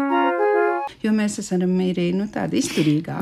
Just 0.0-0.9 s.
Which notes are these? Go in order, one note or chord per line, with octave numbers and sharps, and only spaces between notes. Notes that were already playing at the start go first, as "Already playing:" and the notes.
Already playing: C#4
F4 A#5
C5
G#4 G#5
F4
C#5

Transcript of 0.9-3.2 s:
jo mēs esam arī, nu, tādi izturīgāki.